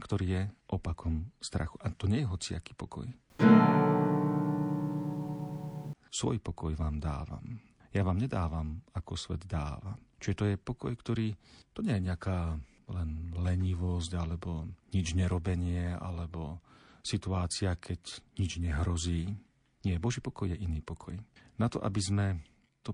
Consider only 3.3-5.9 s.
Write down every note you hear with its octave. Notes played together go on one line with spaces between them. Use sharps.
B2 D3 D#3 F#3 A3 A#3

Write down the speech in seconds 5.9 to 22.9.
Svoj pokoj vám dávam. Ja vám nedávam, ako svet dáva. Čiže to je pokoj, ktorý, to nie je nejaká len lenivosť, alebo nič nerobenie, alebo situácia, keď nič nehrozí. Nie, Boží pokoj je iný pokoj. Na to, aby sme to